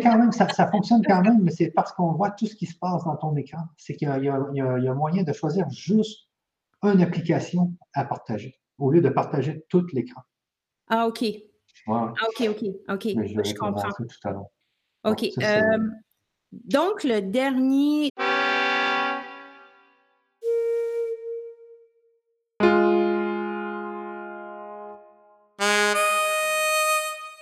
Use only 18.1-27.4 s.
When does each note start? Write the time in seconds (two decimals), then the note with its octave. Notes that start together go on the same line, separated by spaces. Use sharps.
18.19 B3 C#4 G4
20.44 A#4
22.60 G#3 F4
25.60 G#3
25.94 D#5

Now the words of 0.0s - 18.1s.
quand même, ça, fonctionne quand même, mais c'est parce qu'on voit tout ce qui se passe dans ton écran. C'est qu'il y, a moyen de choisir juste une application à partager au lieu de partager tout l'écran. Ah, OK. Ah, OK, OK, OK. je, je comprends. Tout à l'heure. OK. Donc, le dernier